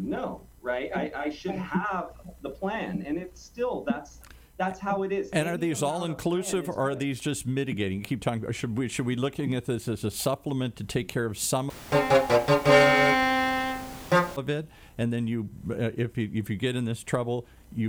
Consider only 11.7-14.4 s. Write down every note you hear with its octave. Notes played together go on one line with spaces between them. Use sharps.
C#3 C4
C3
A#2
C#3
C#3 C4
F3